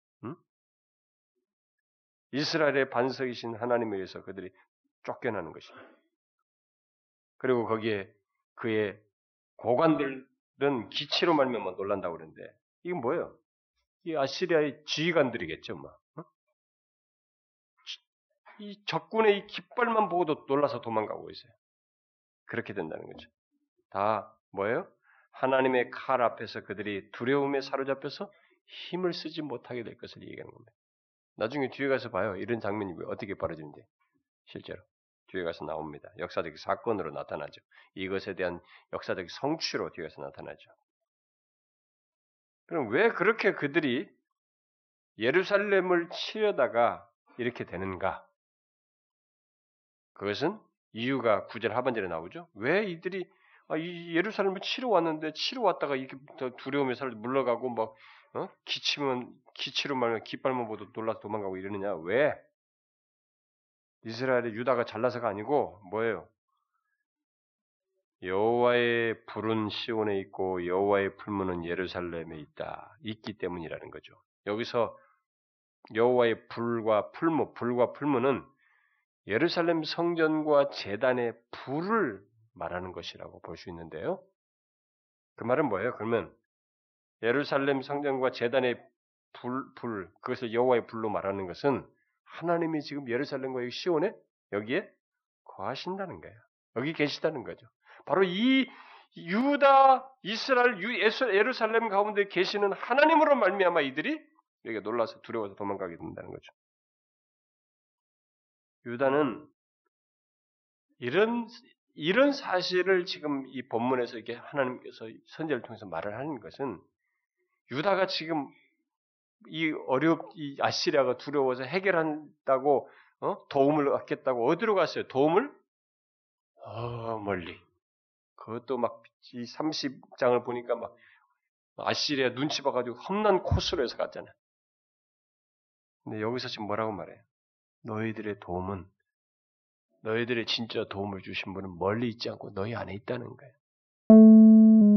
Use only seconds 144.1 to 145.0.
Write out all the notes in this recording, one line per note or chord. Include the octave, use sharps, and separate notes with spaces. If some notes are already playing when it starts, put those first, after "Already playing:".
Already playing: A3
G#3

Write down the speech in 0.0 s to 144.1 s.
응? 이스라엘의 반석이신 하나님에 의해서 그들이 쫓겨나는 것입니다. 그리고 거기에 그의 고관들은 기치로 말미암아 놀란다고 그러는데 이건 뭐예요? 이 아시리아의 지휘관들이겠죠, 뭐. 어? 이 적군의 이 깃발만 보고도 놀라서 도망가고 있어요. 그렇게 된다는 거죠. 다 뭐예요? 하나님의 칼 앞에서 그들이 두려움에 사로잡혀서 힘을 쓰지 못하게 될 것을 얘기하는 겁니다. 나중에 뒤에 가서 봐요. 이런 장면이 어떻게 벌어지는지. 실제로. 뒤에 가서 나옵니다. 역사적 사건으로 나타나죠. 이것에 대한 역사적 성취로 뒤에 가서 나타나죠. 그럼 왜 그렇게 그들이 예루살렘을 치려다가 이렇게 되는가? 그것은 이유가 구절 하반절에 나오죠. 왜 이들이 아, 이 예루살렘을 치러 왔는데 치러 왔다가 이렇게 두려움에 살 물러가고 막 어? 기치면 기치로 말하면 깃발만 보도 놀라서 도망가고 이러느냐? 왜? 이스라엘의 유다가 잘나서가 아니고 뭐예요? 여호와의 불은 시온에 있고 여호와의 풀무는 예루살렘에 있다. 있기 때문이라는 거죠. 여기서 여호와의 불과 풀무, 불과 풀무는 예루살렘 성전과 재단의 불을 말하는 것이라고 볼 수 있는데요. 그 말은 뭐예요? 그러면 예루살렘 성전과 재단의 불, 불, 그것을 여호와의 불로 말하는 것은 하나님이 지금 예루살렘과 시온에 여기에 거하신다는 거예요. 여기 계시다는 거죠. 바로 이 유다, 이스라엘, 예루살렘 가운데 계시는 하나님으로 말미암아 이들이 여기가 놀라서 두려워서 도망가게 된다는 거죠. 유다는 이런 이런 사실을 지금 이 본문에서 이게 하나님께서 선제를 통해서 말을 하는 것은 유다가 지금 이 어렵 이 아시리아가 두려워서 해결한다고 어? 도움을 얻겠다고 어디로 갔어요? 도움을 어 멀리 그것도 막 이 30장을 보니까 막 아시리아 눈치 봐가지고 험난 코스로 해서 갔잖아요. 근데 여기서 지금 뭐라고 말해요? 너희들의 도움은 너희들의 진짜 도움을 주신 분은 멀리 있지 않고 너희 안에 있다는 거예요.